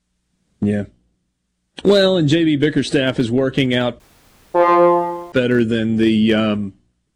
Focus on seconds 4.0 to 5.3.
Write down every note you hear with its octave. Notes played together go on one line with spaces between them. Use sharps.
F3